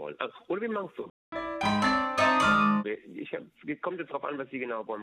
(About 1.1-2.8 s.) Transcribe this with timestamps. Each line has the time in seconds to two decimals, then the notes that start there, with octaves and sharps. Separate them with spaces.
1.32 E4 D5
1.61 G#2 G5 B5 D7
1.82 C4 D4 C#5 D5 A5 A6
2.18 C4 D4 D#4 E5 A#5 D#6
2.40 D#3 F3 G#3 D5 C#6 F6